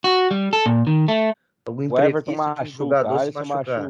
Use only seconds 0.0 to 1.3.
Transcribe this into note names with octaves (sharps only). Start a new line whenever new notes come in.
F#4
G3
A4
A#2
D#3
A3